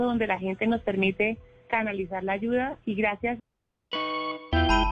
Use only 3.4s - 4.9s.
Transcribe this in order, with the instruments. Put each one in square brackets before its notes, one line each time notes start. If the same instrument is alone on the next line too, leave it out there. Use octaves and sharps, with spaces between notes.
[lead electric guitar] D#4 B4 [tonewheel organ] C#6
[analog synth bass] E2 [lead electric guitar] B3 F4 [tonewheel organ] E4 G5 G6
[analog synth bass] F#1 [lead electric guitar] G#3 [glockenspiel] A5 B5 D#7